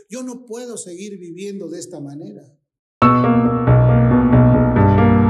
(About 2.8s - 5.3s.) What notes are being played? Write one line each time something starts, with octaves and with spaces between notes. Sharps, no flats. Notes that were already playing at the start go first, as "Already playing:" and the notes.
B2 C#6 E6
A#3
A#3
B1
A#3
B2
B1
B1
G2
A#3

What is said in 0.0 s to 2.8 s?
Yo no puedo seguir viviendo de esta manera.